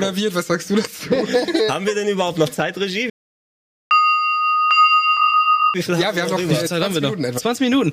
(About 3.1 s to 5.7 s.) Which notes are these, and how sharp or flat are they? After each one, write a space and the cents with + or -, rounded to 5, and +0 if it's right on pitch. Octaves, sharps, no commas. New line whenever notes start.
D#6 -5
D#6 +5
D6 +35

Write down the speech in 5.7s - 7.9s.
Wie viel Ja, wir haben noch Zeit haben wir 20 noch. Minuten etwa. 20 Minuten.